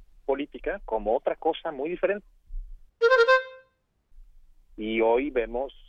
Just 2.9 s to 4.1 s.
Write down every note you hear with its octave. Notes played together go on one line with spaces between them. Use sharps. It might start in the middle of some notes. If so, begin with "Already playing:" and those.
A#4
C5
A#4
C5